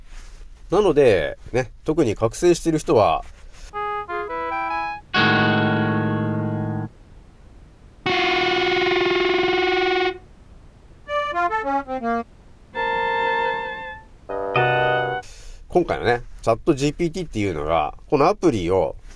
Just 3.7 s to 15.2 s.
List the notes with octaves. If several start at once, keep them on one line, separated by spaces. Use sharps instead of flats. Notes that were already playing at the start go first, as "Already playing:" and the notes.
G#4
F4 G#4
E4 B4
G5
G#5
A2 D#3 G#3 F#4
F4 F#4
D5
F4
A4
C#4
C4
A#3
A#4 C5 A5
G2 D#5
C3 F#4 A#4 D#5 F#5 A5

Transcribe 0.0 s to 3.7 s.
なので、ね、特に覚醒してる人は、